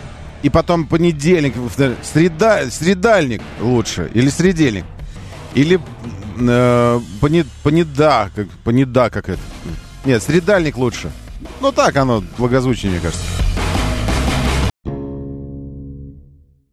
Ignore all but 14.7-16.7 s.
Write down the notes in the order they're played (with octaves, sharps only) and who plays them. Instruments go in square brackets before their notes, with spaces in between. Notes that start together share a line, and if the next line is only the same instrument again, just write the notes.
[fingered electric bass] D#1 C#2 C#3